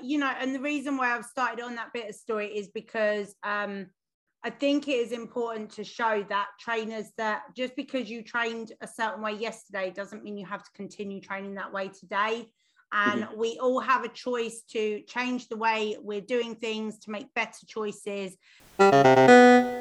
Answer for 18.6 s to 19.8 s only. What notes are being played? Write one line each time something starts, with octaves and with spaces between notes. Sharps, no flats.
G3
C#3
C3
C3
B3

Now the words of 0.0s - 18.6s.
you know, and the reason why I've started on that bit of story is because um, I think it is important to show that trainers that just because you trained a certain way yesterday doesn't mean you have to continue training that way today. And mm-hmm. we all have a choice to change the way we're doing things, to make better choices,